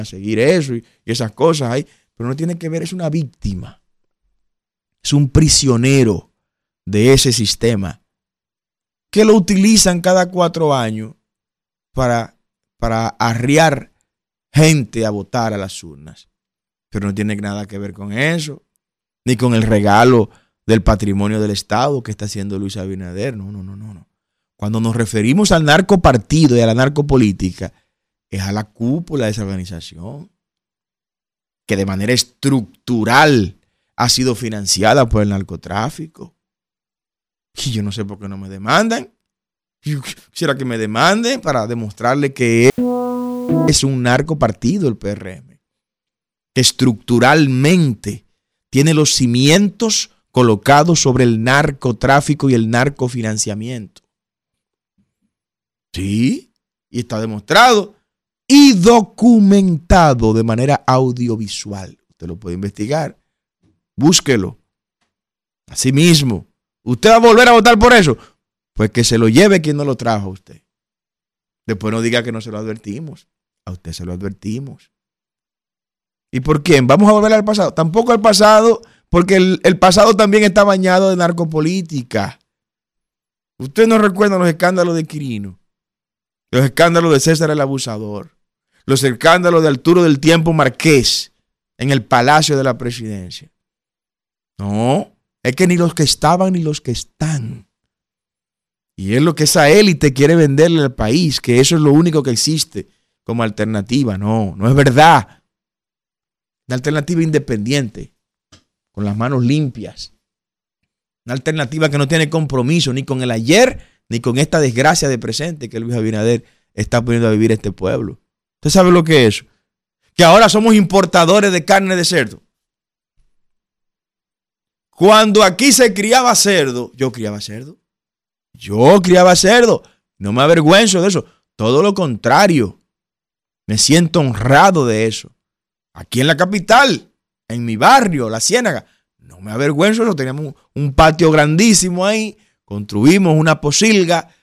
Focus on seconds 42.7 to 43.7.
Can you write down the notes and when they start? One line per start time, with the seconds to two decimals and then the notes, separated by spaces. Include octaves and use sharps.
42.78 B3
43.49 D#3 C4 E4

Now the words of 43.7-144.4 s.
es un narcopartido el PRM, que estructuralmente tiene los cimientos colocado sobre el narcotráfico y el narcofinanciamiento. Sí, y está demostrado y documentado de manera audiovisual. Usted lo puede investigar. Búsquelo. Asimismo, ¿usted va a volver a votar por eso? Pues que se lo lleve quien no lo trajo a usted. Después no diga que no se lo advertimos. A usted se lo advertimos. ¿Y por quién? ¿Vamos a volver al pasado? Tampoco al pasado porque el, pasado también está bañado de narcopolítica. Usted no recuerda los escándalos de Quirino, los escándalos de César el Abusador, los escándalos de Arturo del Tiempo Marqués en el Palacio de la Presidencia. No, es que ni los que estaban ni los que están. Y es lo que esa élite quiere venderle al país, que eso es lo único que existe como alternativa. No, no es verdad. La alternativa independiente con las manos limpias. Una alternativa que no tiene compromiso ni con el ayer ni con esta desgracia de presente que Luis Abinader está poniendo a vivir este pueblo. ¿Usted sabe lo que es? Que ahora somos importadores de carne de cerdo. Cuando aquí se criaba cerdo, yo criaba cerdo. Yo criaba cerdo. No me avergüenzo de eso. Todo lo contrario. Me siento honrado de eso. Aquí en la capital en mi barrio, La Ciénaga. No me avergüenzo, no teníamos un patio grandísimo ahí, construimos una posilga